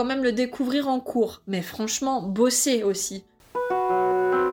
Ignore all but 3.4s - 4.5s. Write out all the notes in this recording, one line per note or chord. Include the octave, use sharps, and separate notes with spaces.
B4
F#4
F#3
B4
C4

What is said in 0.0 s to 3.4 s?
même le découvrir en cours. Mais franchement, bosser aussi.